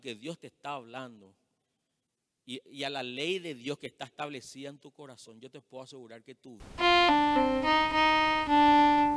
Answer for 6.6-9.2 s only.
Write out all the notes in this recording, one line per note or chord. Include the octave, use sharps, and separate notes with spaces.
F4
D4
C4
D#4
D#4
D4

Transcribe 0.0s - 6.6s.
que Dios te está hablando y, y, a la ley de Dios que está establecida en tu corazón, yo te puedo asegurar que tu